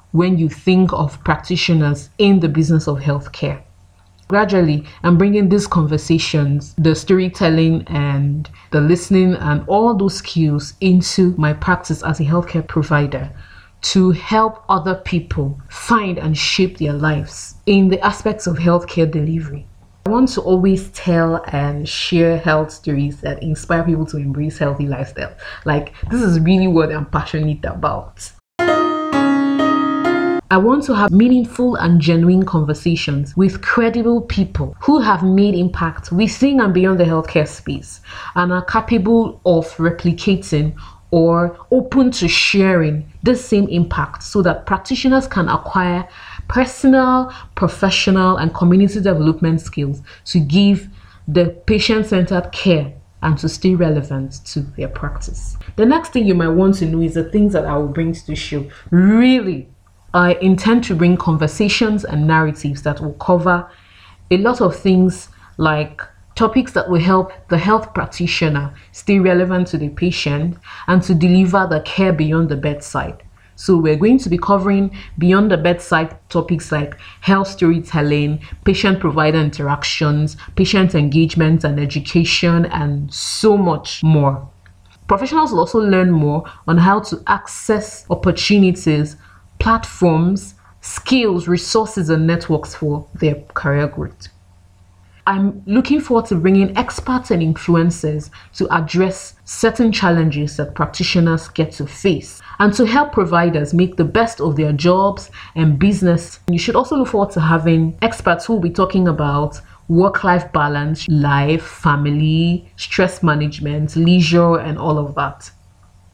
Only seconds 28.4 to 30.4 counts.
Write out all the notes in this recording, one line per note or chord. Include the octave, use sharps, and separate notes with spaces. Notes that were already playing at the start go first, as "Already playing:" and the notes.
F4
D#4
C#4
D#4
F4